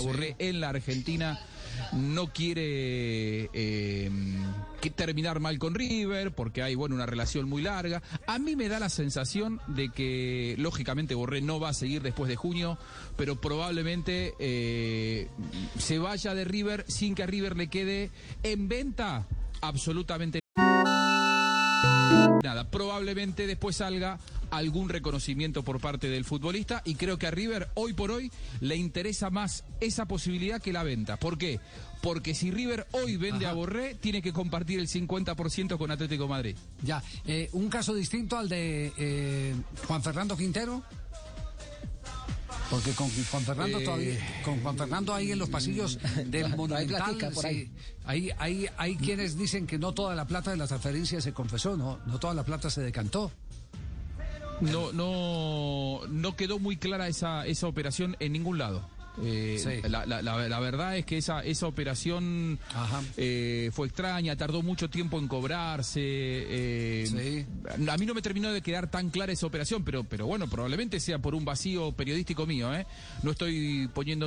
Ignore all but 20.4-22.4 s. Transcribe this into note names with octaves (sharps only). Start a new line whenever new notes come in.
G3 C4 F#4 A#5
A5 E6 F#6
C3 B4
A3 D#4 E4